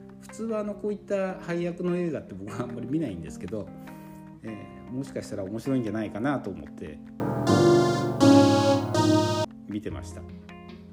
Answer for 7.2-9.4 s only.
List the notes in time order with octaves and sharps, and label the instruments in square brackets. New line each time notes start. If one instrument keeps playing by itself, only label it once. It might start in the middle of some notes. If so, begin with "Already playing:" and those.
Already playing: [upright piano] E1 D2 D3 G3 B3
[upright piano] E1 D2 D3 G3 B3 [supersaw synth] F4
[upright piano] A#1 G#2 D#3 [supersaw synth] C#4
[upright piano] A#1 G#2 D#3 [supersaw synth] D#4